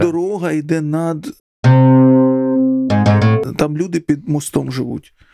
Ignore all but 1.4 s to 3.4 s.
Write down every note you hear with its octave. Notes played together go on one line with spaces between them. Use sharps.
C3
G#2
G#2
A2